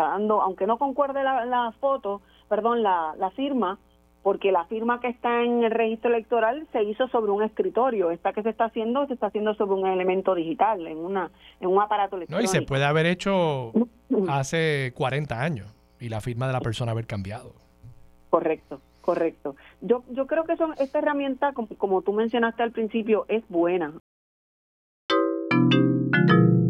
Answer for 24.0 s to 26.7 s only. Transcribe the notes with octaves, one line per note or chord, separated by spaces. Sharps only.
E4 G4 B4 C#5 C6 D#6
C3 F3 B3 D4 E4
C#4 D#4 G4 C5
D3 F3 G#3 F4
B2 F3 E4 G#4 A#4